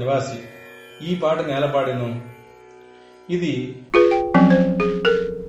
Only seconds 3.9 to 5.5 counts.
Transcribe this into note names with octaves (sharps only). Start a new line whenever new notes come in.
F4 G#4 B4
G5
F3 F#3 C4 C#4
C5
G#4
A4 A#4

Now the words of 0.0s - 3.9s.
నివాసి ఈ పాట నేలపాడెను. ఇది